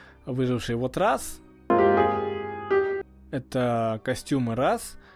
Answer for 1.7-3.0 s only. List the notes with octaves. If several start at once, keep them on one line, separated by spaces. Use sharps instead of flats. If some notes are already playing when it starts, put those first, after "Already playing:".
Already playing: G#3 A#3 C4 F4
G4
G#4
G4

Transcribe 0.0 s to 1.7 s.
Выживший вот раз.